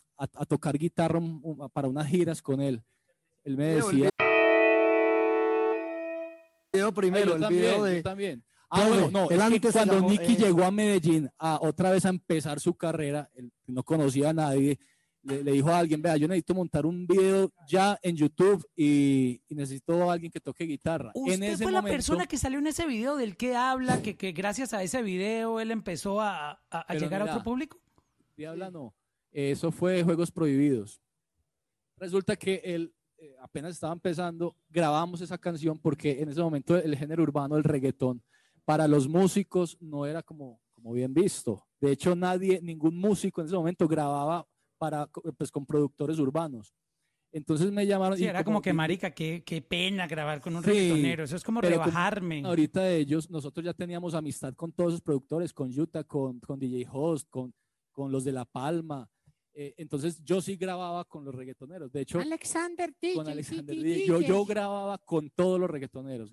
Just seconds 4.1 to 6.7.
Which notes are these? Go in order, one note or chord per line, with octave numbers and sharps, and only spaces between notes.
E4 F#4 A4 D#5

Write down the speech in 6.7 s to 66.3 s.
video primero, yo el también, video de- yo también. Ah, bueno, no, él antes cuando Nicky eh, llegó a Medellín a otra vez a empezar su carrera, él no conocía a nadie, le, le dijo a alguien, vea, yo necesito montar un video ya en YouTube y, y necesito a alguien que toque guitarra. en Usted ese fue la momento- persona que salió en ese video del que habla, que, que gracias a ese video él empezó a, a- a llegar a mira, otro público. Diabla no. Eso fue Juegos Prohibidos. Resulta que él eh, apenas estaba empezando, grabamos esa canción porque en ese momento el género urbano, el reggaetón, para los músicos no era como, como bien visto. De hecho, nadie, ningún músico en ese momento grababa para, pues, con productores urbanos. Entonces me llamaron. Sí, y era como que, y- marica, qué, qué pena grabar con un Sí, reggaetonero. Eso es como pero como rebajarme. Ahorita de ellos, nosotros ya teníamos amistad con todos esos productores, con Utah, con, con DJ Host, con, con los de La Palma. Eh, entonces yo sí grababa con los reggaetoneros. De hecho, Alexander con Alexander DJ, yo, yo grababa con todos los reggaetoneros.